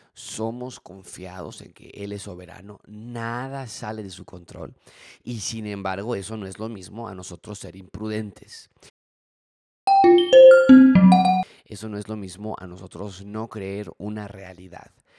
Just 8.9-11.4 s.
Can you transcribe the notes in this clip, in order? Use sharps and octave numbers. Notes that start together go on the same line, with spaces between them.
G5
F4
G7
C5
F6
C4
F#3
F#5
F#5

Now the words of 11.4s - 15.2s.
eso no es lo mismo a nosotros no creer una realidad.